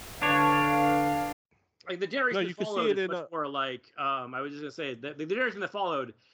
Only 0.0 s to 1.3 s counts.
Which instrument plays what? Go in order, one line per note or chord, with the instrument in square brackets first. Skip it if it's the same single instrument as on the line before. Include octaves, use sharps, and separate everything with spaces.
[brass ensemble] D3 B4 F5 [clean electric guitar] D4 C#5